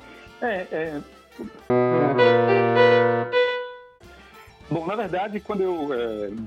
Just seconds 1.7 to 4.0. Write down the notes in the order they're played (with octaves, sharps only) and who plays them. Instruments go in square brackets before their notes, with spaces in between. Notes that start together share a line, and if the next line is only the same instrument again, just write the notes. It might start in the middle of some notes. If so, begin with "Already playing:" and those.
Already playing: [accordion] B2
E3
D3
C#3
B2
[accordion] A#2 [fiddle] B4
[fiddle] G4
B4
B4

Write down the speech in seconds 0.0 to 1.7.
É, é,